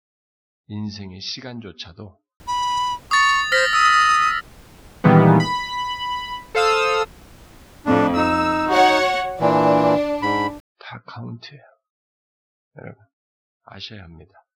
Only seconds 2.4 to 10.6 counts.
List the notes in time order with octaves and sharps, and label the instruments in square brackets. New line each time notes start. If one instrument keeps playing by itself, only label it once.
[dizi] B5
[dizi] C#6 [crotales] D#6 A6
[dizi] C5 [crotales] F6 A#6 B6
[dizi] D#6 [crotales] E6
[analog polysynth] A#2 D#3 E3 G3 G#3 B3
B5
A4 C5 F5 D#6 E6
[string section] F2 A2 [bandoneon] D4
[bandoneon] D#4 [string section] E6
[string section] F#4 C#5 F#5
[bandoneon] A#2 E3 [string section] D4
[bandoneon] G#2 B5